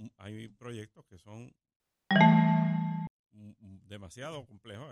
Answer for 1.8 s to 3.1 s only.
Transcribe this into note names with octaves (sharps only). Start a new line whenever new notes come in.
E3 G3 A3